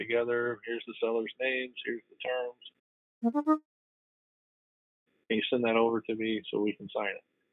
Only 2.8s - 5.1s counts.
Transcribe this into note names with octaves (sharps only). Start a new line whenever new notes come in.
A#3
D4
D#4